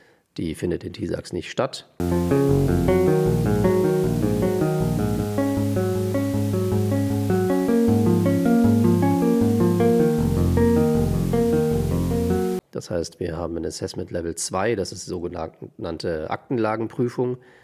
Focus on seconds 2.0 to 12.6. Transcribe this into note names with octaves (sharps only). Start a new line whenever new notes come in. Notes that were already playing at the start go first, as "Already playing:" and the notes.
Already playing: F2
F3
C#3
F#1
F2
F#3
D#3
A#1
G#2
F#3
D#3
A#1
G#2
F#3
D#3
A#1
G#2
G#2
C#4
G#2
F#3
G#2
C#4
G#2
F#3
G#2
C#4
G#2
F#3
C#4
A#3
G#2
F3
C#4
A#3
G#2
F3
C#4
A#3
G#2
F3
A#3
D#3
F1
F2
A#3
D#3
F1
F2
A#3
D#3
F1
F2
A#3
F#3